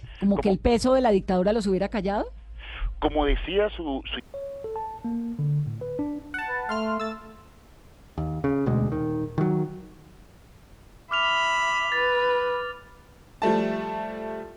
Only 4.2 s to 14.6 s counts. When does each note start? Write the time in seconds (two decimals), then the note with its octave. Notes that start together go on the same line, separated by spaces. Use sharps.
4.34 C#5
4.64 A4
4.76 A5
5.04 A#3
5.39 D3
5.66 A2
5.81 B4
5.99 D4
6.34 F#5 A5
6.49 B4
6.69 A3 F5 C6 F6
7.00 A3 E6 A6
8.18 D#2
8.44 C#3
8.66 E1 D2 B2 G#3
8.90 D#1 D#3
9.38 D#3 F3 F#3
11.11 E5 B5 D6 F6 F7
11.92 B4 A6
13.42 F3 G3 A3 A5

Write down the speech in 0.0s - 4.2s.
como que el peso de la dictadura los hubiera callado. Como decía su, su